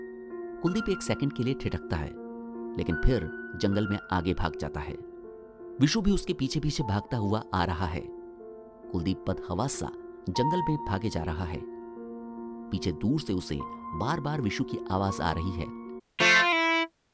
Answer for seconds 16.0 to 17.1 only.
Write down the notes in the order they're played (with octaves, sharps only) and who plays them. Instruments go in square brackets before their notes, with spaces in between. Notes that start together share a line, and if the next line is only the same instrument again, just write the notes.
[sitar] F3 A3 [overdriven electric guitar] F4
[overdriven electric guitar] E4